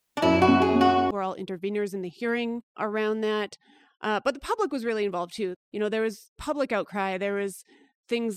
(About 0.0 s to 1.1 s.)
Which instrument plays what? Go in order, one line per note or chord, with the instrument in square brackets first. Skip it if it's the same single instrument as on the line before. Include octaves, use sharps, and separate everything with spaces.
[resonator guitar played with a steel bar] D4
[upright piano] F#2 [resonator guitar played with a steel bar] E4
[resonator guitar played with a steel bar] F#4
[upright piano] C#4
[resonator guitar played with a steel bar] G#4
[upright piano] C#4
[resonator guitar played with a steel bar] F#4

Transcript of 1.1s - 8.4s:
were all interveners in the hearing around that. Uh, but the public was really involved too. You know, there was public outcry. There was things